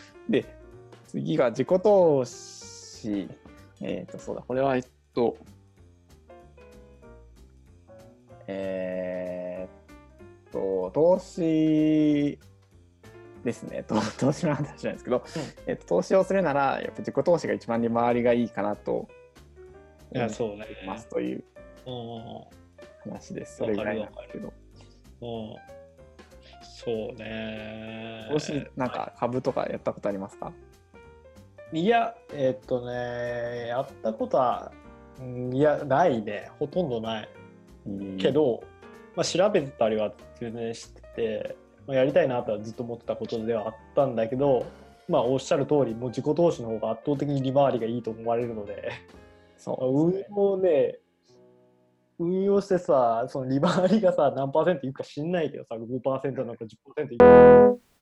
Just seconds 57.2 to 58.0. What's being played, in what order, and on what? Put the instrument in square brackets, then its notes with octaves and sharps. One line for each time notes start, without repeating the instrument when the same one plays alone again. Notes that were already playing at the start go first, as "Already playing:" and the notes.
Already playing: [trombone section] E2 B2 G#3 B3